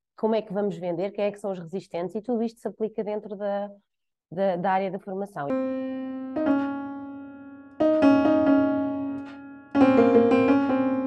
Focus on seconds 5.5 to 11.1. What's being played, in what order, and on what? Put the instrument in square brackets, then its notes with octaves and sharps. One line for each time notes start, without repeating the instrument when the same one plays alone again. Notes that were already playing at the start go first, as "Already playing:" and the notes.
Already playing: [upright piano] C4
D#4
C#4
D#4
C#4
D#4
C#4
C#4
C4
A#3
A#3
C4
C#4
C4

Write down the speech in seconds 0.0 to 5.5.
como é que vamos vender, quem é que são os resistentes, e tudo isto se aplica dentro da, da, da área da formação.